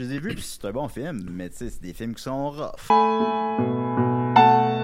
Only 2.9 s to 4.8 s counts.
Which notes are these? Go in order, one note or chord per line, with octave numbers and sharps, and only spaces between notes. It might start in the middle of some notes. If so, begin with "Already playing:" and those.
Already playing: A3 G#5 B5
A3
B2
B2
A3 F#5 A5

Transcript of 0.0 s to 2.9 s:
Je les ai vus, puis c'est un bon film. Mais tu sais, c'est des films qui sont rough.